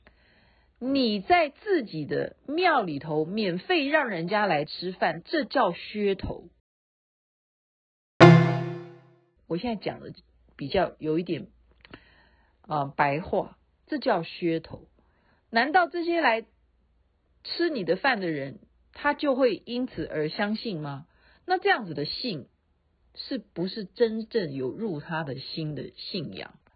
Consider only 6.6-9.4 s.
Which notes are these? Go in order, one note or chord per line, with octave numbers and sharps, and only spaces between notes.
C3 E3 F4 F5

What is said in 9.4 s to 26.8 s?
我现在讲的比较有一点啊、白话，这叫噱头。难道这些来吃你的饭的人，他就会因此而相信吗？那这样子的信，是不是真正有入他的心的信仰？